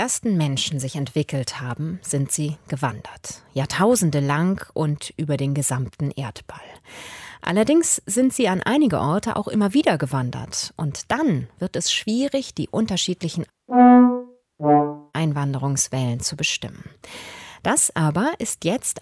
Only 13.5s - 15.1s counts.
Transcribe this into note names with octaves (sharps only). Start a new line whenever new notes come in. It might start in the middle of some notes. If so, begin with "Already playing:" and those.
B3
D3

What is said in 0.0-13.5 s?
ersten Menschen sich entwickelt haben, sind sie gewandert. Jahrtausende lang und über den gesamten Erdball. Allerdings sind sie an einige Orte auch immer wieder gewandert. Und dann wird es schwierig, die unterschiedlichen